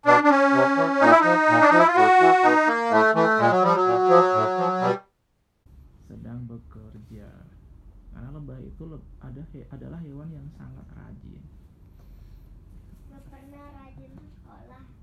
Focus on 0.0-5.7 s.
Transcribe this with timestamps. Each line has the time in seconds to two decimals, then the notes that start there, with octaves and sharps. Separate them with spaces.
0.06 B2 D4
0.24 D4
0.30 C#4
0.54 C3
0.77 E3
1.01 A#2 D#4
1.10 E4
1.20 F3 D#4
1.49 A#2
1.61 D4
1.70 F3 D#4
1.78 E4
1.88 F4
1.96 A2 F#4
2.20 E3
2.44 B2 D#4
2.68 A#3
2.91 A2 A3
3.15 E3 A3
3.39 A#2 G#3
3.51 F#3
3.63 F3 G3
3.75 F#3
3.86 A#2
4.10 F3
4.34 A2
4.58 F3
4.81 B2 G3